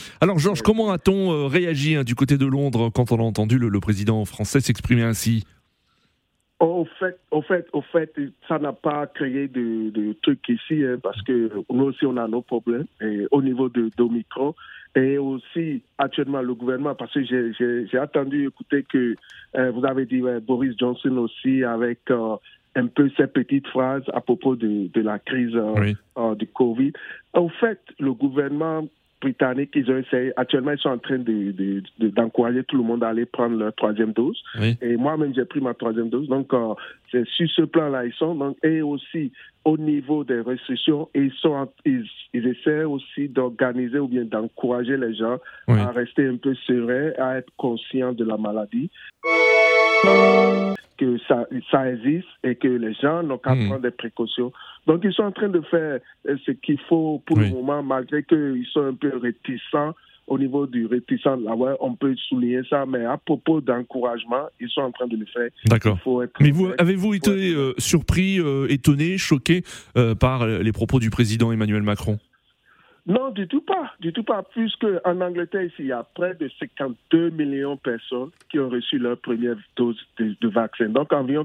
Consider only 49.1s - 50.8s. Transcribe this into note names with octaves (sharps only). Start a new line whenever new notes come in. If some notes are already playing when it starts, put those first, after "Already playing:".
E4 A4 B4 E5 C#6
G3 B3 E4 A#4 D5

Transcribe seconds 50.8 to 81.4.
que ça, ça existe et que les gens n'ont qu'à hmm. prendre des précautions. Donc, ils sont en train de faire ce qu'il faut pour le moment, malgré qu'ils sont un peu réticents au niveau du réticent, là, ouais, on peut souligner ça, mais à propos d'encouragement, ils sont en train de le faire. D'accord. Mais vous, avez-vous été euh, surpris, euh, étonné, choqué euh, par les propos du président Emmanuel Macron? Non, du tout pas, du tout pas, puisque en Angleterre, ici, il y a près de 52 millions de personnes qui ont reçu leur première dose de, vaccin, donc environ